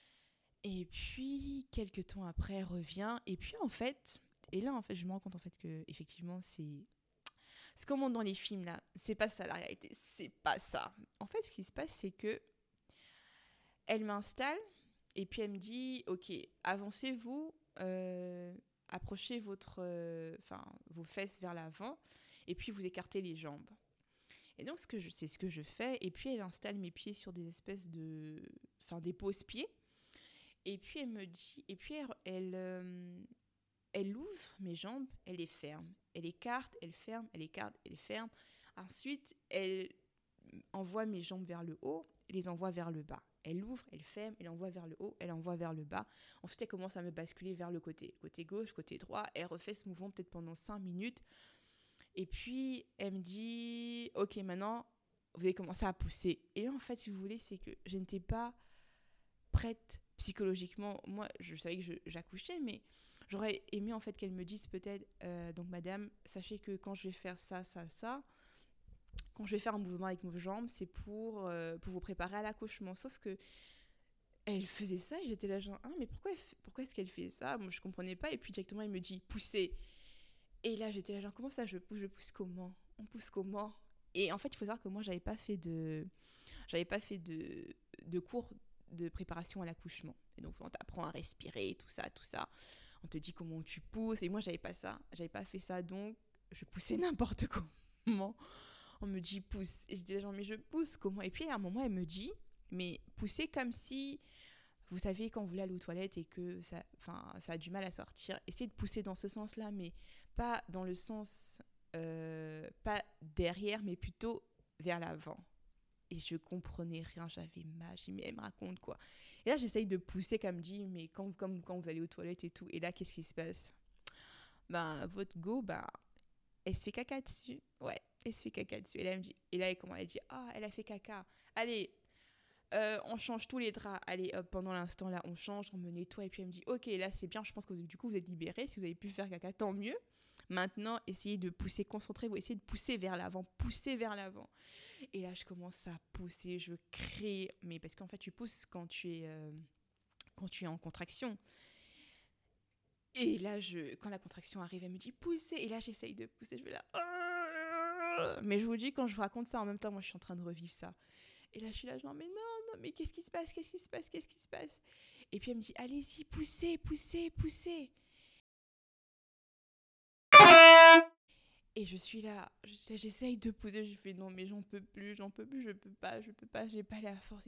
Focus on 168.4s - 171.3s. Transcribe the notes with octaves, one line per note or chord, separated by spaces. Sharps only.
D5
G#4
F4
E4